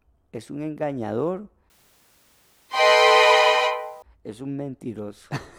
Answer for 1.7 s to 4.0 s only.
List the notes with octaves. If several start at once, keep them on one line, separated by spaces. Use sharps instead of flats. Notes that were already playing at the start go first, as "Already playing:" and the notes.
A4 B4 D#5 G5 B5 C6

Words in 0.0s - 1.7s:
es un engañador,